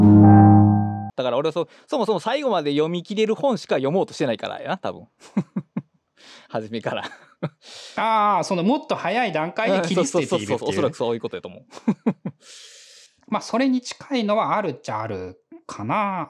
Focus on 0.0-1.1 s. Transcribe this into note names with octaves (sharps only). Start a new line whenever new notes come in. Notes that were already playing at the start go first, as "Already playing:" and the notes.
Already playing: G#2 F3
G5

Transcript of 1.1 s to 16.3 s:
だから俺はそ、そもそも最後まで読み切れる本しか読もうとしてないからやな、多分。初めから。ああ、そのもっと早い段階で切り捨てているって そうそうそうそう。おいうそらく。そういうことやと思う。まあそれに近いのはあるっちゃあるかな。